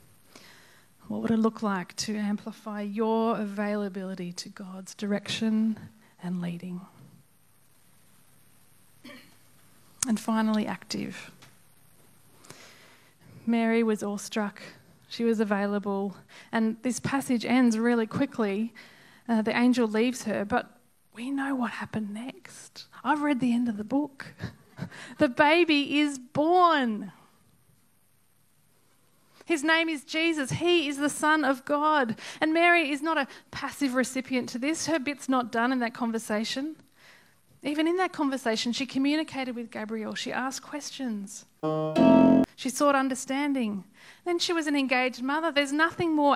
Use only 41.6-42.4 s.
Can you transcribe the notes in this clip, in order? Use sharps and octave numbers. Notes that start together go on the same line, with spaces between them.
D#3
F1 A#3 E4 E5